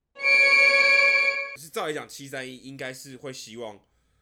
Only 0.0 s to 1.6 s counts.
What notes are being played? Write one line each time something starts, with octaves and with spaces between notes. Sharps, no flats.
C#5 C#7 D7